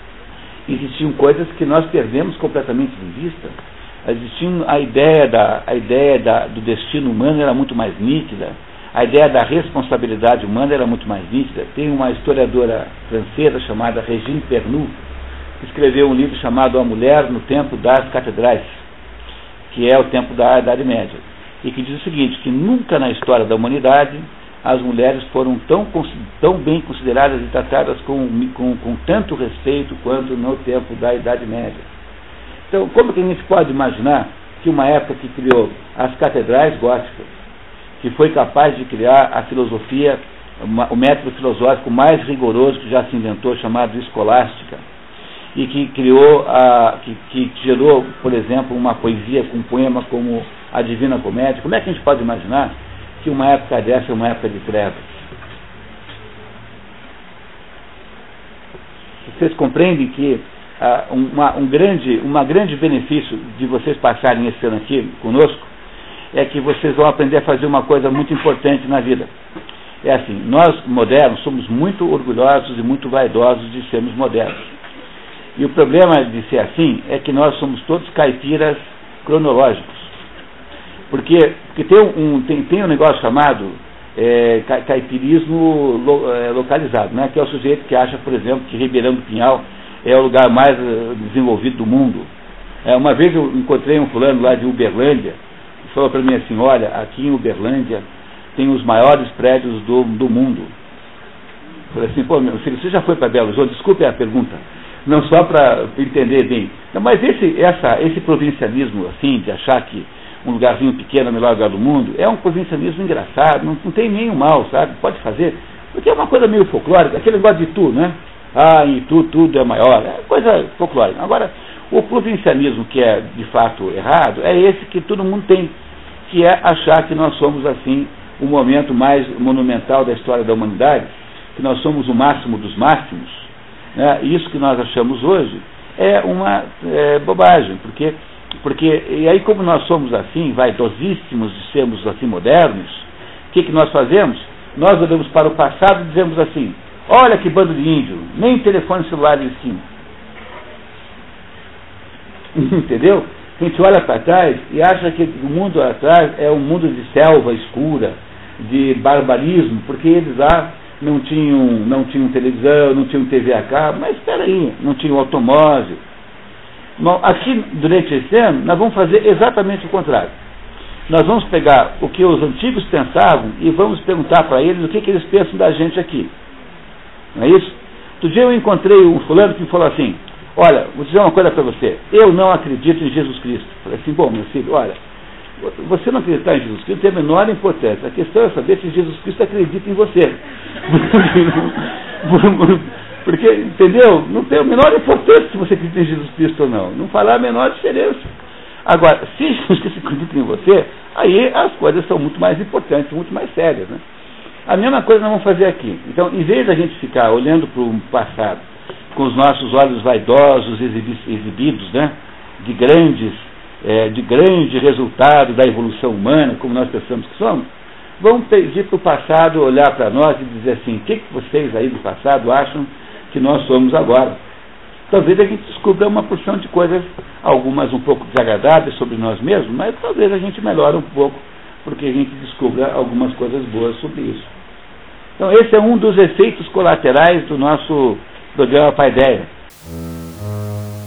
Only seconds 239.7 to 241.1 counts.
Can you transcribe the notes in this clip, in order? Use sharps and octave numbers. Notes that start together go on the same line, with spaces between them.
E2
G#2